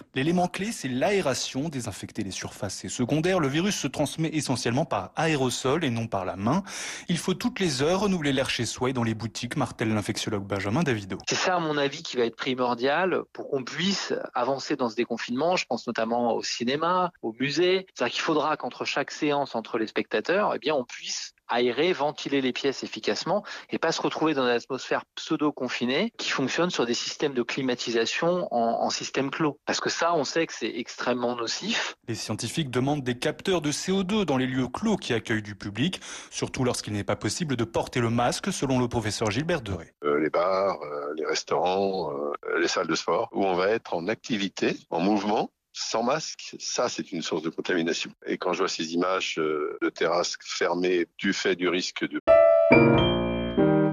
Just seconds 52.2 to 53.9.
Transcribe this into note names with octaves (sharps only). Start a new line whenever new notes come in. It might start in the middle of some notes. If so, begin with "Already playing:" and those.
D5 E5
A#2 C#3 D#4 E4 A#4 D7
A#1 G7
D#3 G3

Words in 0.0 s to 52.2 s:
L'élément clé, c'est l'aération, désinfecter les surfaces et secondaires. Le virus se transmet essentiellement par aérosol et non par la main. Il faut toutes les heures renouveler l'air chez soi et dans les boutiques, martèle l'infectiologue Benjamin Davido. C'est ça, à mon avis, qui va être primordial pour qu'on puisse avancer dans ce déconfinement. Je pense notamment au cinéma, au musée. C'est-à-dire qu'il faudra qu'entre chaque séance, entre les spectateurs, eh bien, on puisse aérer, ventiler les pièces efficacement et pas se retrouver dans une atmosphère pseudo-confinée qui fonctionne sur des systèmes de climatisation en, en système clos. Parce que ça, on sait que c'est extrêmement nocif. Les scientifiques demandent des capteurs de CO2 dans les lieux clos qui accueillent du public, surtout lorsqu'il n'est pas possible de porter le masque, selon le professeur Gilbert Deré. Euh, les bars, euh, les restaurants, euh, les salles de sport, où on va être en activité, en mouvement, sans masque, ça c'est une source de contamination. Et quand je vois ces images euh, de terrasses fermées du fait du risque de